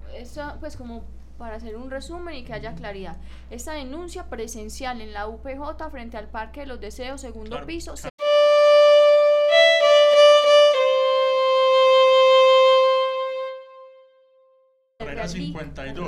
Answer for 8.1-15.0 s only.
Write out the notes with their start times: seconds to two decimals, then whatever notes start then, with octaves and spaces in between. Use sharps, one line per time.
8.22 D5
9.50 E5
9.82 D5
10.15 D5
10.45 D5
10.78 C5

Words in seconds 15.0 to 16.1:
carrera realiza- 52.